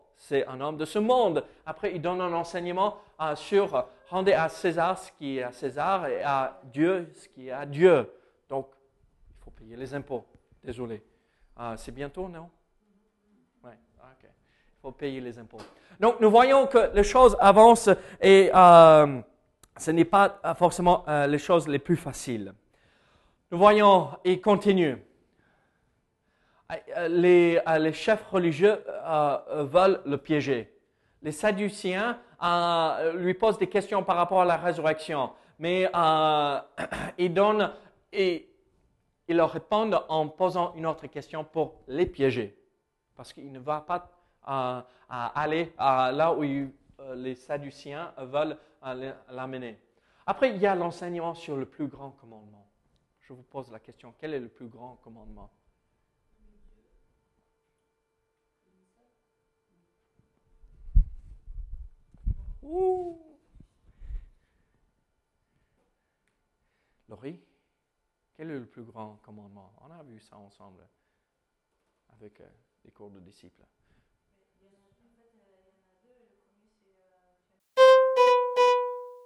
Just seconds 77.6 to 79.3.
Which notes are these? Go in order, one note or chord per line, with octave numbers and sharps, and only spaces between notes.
C5
B4
B4